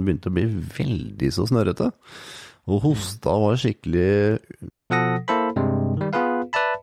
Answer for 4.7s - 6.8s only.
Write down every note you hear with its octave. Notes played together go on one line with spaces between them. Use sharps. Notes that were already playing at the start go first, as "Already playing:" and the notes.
B2 F3 A4 F#5 D#6 A#6
A#3 E4 A4 C5 B5
G2 C3 G3 G#3
D#3 G3
B3 F4 G#4 B4 F5
B4 D5 E5 A5 B5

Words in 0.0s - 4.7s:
begynte å bli veldig så snørrete. Og hosta var skikkelig